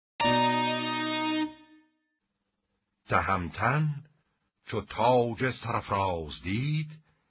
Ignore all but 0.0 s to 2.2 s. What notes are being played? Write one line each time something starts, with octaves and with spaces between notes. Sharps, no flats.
B2 D#4 D5 A#5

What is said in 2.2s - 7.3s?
تهمتن چو تاج سرفراز دید